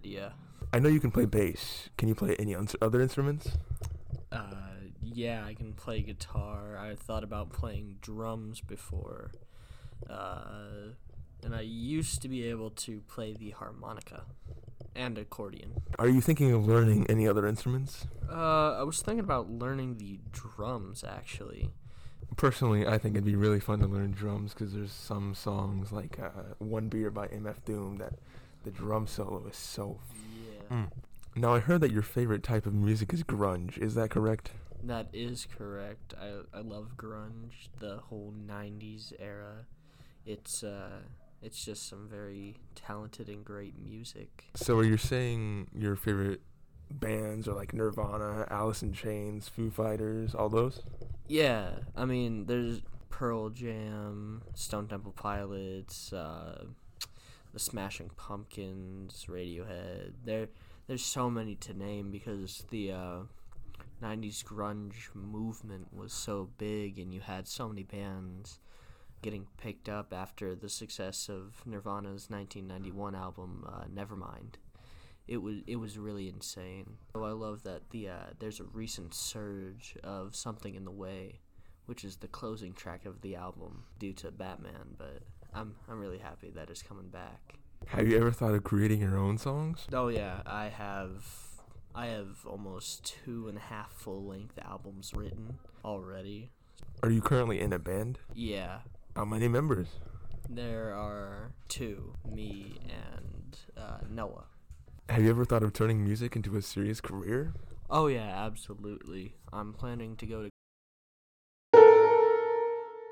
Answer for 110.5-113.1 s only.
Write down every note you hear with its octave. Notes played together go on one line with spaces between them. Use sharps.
A4 A#4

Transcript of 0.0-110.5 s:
yeah. I know you can play bass. Can you play any other instruments? Uh yeah, I can play guitar. I thought about playing drums before. Uh and I used to be able to play the harmonica and accordion. Are you thinking of learning any other instruments? Uh I was thinking about learning the drums actually. Personally, I think it'd be really fun to learn drums because there's some songs like uh, "One Beer" by MF Doom that the drum solo is so. Yeah. Mm. Now I heard that your favorite type of music is grunge. Is that correct? That is correct. I I love grunge, the whole '90s era. It's uh, it's just some very talented and great music. So are you saying your favorite bands are like Nirvana, Alice in Chains, Foo Fighters, all those? Yeah, I mean, there's Pearl Jam, Stone Temple Pilots, uh, the Smashing Pumpkins, Radiohead. There, there's so many to name because the uh, '90s grunge movement was so big, and you had so many bands getting picked up after the success of Nirvana's 1991 album uh, Nevermind. It was it was really insane. So I love that the uh, there's a recent surge of something in the way, which is the closing track of the album due to Batman. But I'm I'm really happy that it's coming back. Have you ever thought of creating your own songs? Oh yeah, I have. I have almost two and a half full length albums written already. Are you currently in a band? Yeah, How many members? there are two, me and uh, Noah. Have you ever thought of turning music into a serious career? Oh yeah, absolutely. I'm planning to go to